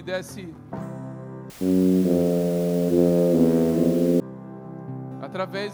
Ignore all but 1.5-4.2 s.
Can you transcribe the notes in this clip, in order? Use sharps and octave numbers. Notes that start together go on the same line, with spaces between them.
F#2
F2
F2
E2
F2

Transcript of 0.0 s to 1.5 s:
desse,